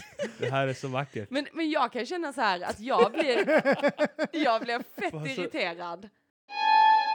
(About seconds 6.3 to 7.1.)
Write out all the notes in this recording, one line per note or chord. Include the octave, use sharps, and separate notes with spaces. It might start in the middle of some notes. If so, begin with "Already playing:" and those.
G#5 A5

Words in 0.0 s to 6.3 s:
Det här är så vackert. Men, men jag kan känna så här att jag blir, jag blir fett Alltså- irriterad.